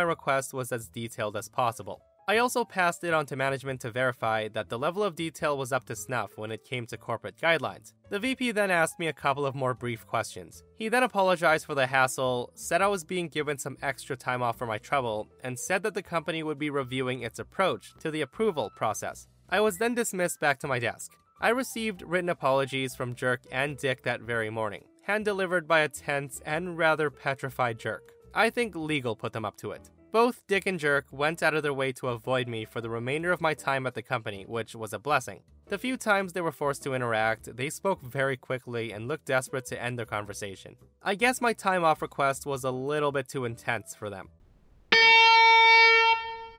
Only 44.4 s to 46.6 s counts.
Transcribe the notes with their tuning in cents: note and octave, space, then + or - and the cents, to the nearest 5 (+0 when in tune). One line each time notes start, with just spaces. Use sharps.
A#4 -45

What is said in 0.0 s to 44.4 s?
request was as detailed as possible. I also passed it on to management to verify that the level of detail was up to snuff when it came to corporate guidelines. The VP then asked me a couple of more brief questions. He then apologized for the hassle, said I was being given some extra time off for my trouble, and said that the company would be reviewing its approach to the approval process. I was then dismissed back to my desk. I received written apologies from Jerk and Dick that very morning, hand delivered by a tense and rather petrified Jerk. I think legal put them up to it. Both Dick and Jerk went out of their way to avoid me for the remainder of my time at the company, which was a blessing. The few times they were forced to interact, they spoke very quickly and looked desperate to end their conversation. I guess my time off request was a little bit too intense for them.